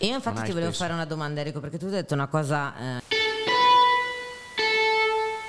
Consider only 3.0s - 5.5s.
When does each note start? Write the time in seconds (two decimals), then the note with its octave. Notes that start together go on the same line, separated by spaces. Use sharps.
3.12 A4
3.49 B4
4.59 A4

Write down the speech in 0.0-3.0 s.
Io infatti ti volevo spesso. fare una domanda Enrico, perché tu hai detto una cosa